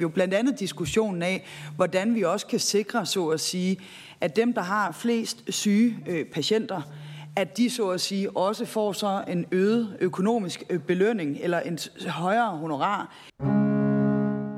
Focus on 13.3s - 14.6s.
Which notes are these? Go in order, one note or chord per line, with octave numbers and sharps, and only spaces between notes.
C#3 G#3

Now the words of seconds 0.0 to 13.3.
Jo blandt andet diskussionen af, hvordan vi også kan sikre, så at sige, at dem, der har flest syge øh, patienter, at de så at sige også får så en øget økonomisk øh, belønning eller en højere honorar